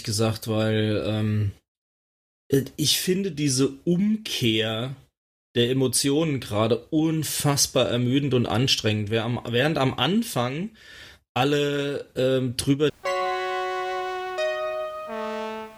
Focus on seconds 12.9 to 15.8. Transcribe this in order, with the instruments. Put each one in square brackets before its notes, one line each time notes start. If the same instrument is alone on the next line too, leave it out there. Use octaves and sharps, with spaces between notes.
[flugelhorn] F#4 [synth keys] C#5 C6 B6
[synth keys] D#5
[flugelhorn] A3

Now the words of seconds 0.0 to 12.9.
gesagt, weil ähm, äh, ich finde diese Umkehr der Emotionen gerade unfassbar ermüdend und anstrengend. Während am Anfang alle ähm, drüber